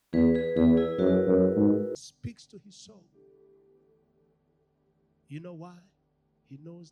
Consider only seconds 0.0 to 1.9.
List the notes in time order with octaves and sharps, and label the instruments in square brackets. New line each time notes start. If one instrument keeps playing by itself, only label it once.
[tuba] E2 [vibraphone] G#4 B4
[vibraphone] G#4 B4
[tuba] E2 [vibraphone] G#4 B4
[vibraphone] E4 G#4
[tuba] F#2 [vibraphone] F#4 A#4
[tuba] F#2
G#2